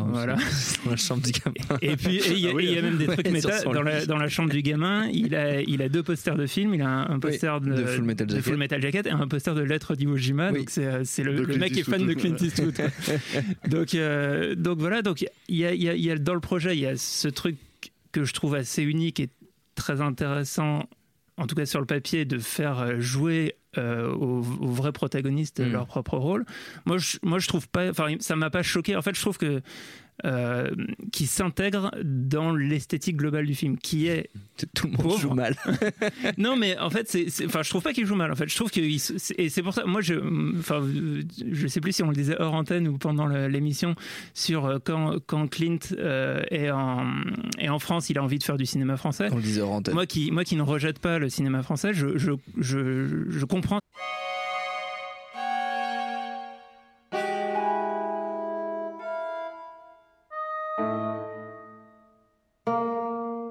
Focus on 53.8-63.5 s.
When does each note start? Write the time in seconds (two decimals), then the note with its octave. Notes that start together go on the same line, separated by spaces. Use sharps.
53.96 C#5 D#5 F#5 C6
55.33 A#3 C#5 F#5 G5
57.12 G#3 F#4 G4
57.54 E4 D#5 G#5 B5
58.99 E4 A4 F5
60.32 D#5
60.78 A2 A3
62.67 A#3